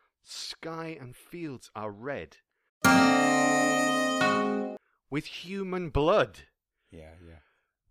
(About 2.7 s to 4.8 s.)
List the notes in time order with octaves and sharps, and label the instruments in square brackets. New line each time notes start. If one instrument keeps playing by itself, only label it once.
[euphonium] D3 [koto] A#3 [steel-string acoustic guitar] C4 [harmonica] D#5
[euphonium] G#3 [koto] F#4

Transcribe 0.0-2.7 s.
sky and fields are red